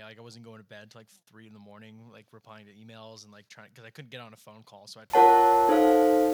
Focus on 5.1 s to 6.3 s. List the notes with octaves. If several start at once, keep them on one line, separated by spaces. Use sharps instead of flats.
F4 A#4 C#5 F#5 A5
D#4 A4 C5 F5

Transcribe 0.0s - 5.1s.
Like I wasn't going to bed till like three in the morning, like replying to emails and like trying because I couldn't get on a phone call, so I had